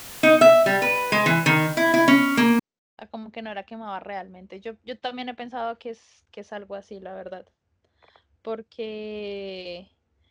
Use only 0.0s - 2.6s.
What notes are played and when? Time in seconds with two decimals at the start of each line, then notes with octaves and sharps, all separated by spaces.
0.23 D#4
0.41 E5
0.66 G3
0.82 B4
1.12 G#3
1.26 E3
1.46 D#3
1.77 E4
1.94 E4
2.08 C#4
2.37 A#3